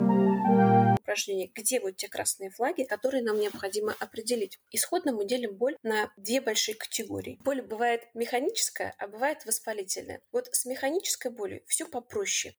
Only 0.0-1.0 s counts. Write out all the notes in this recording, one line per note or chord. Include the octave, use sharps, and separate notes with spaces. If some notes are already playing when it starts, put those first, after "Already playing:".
Already playing: C3 G3 A#3
A#5
A5
A#2 G3 A#3 G5